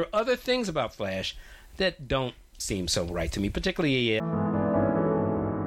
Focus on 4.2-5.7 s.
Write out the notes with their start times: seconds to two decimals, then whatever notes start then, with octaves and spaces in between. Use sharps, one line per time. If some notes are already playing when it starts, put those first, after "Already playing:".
Already playing: E3 A3
4.33 G#2 G#3 B3
4.46 E4
4.54 G#1 B3 D4
4.74 G#1 C#4 E4
4.95 E3 F#4 A4
5.16 G#2
5.36 G#1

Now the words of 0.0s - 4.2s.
are other things about Flash that don't seem so right to me, particularly